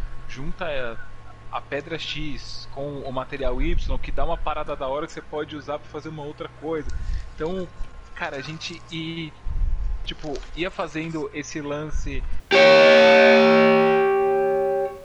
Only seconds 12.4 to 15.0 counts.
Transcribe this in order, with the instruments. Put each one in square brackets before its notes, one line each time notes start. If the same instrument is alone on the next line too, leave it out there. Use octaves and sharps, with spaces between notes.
[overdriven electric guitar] G4 C#5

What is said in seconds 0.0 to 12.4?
junta a, a pedra X com o material Y que dá uma parada da hora que você pode usar para fazer uma outra coisa. Então, cara, a gente e tipo ia fazendo esse lance